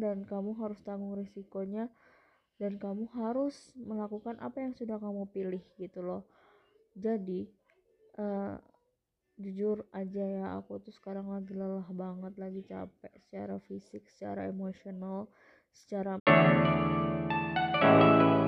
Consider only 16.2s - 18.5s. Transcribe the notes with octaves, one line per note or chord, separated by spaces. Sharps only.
E2 D3 A3 D4 C#5
D5
A5
F#5
D5
A1 A2 E3 G#3 C#4 E5
E5
B4